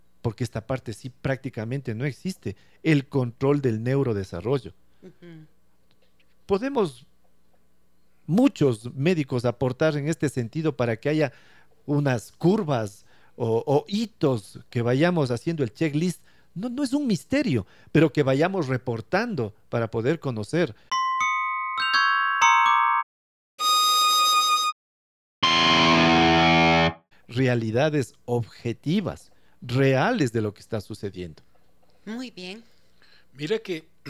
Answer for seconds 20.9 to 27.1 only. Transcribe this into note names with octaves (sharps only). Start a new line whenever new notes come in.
C6 B6
D#6 C#7
E6 G6 F7
C#6 E6 G6 G#6
A#5 C6 D#6 E6 C#7
D6
D#6
E2 C6